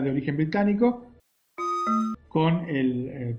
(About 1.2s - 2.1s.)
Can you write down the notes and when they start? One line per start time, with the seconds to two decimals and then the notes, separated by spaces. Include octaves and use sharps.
1.58 F4 D#6
1.87 A3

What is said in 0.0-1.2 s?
de origen británico,